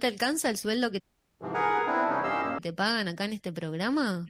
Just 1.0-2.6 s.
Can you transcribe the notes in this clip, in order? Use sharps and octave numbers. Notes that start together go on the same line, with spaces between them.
G#2 C3 E3 F3
G#4 A#4 B4 F#5 G#5 A#5
B3 C4 D4 E4
C3 E3 G3 C#4 D#4
F#2 C#4 G4 D#5 F5 E6
A#2 A#3